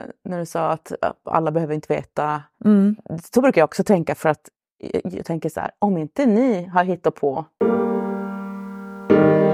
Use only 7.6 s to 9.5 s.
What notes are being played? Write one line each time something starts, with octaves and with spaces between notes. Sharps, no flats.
G3 A#3
D#3 G3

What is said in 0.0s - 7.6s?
när du sa att alla behöver inte veta. Mm. Så brukar jag också tänka för att jag, tänker så här, om inte ni har hittat på